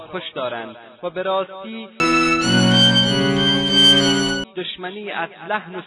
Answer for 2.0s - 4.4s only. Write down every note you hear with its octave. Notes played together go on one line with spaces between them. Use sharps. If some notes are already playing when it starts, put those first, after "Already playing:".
Already playing: E3 B3 E6
B2 F#3 A#3 C#4 F#6
G6
C#3 G3 C#4 F#6
G6
C#3 G3 C#4 G6
F#6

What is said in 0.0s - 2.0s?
خوش دارند و به راستی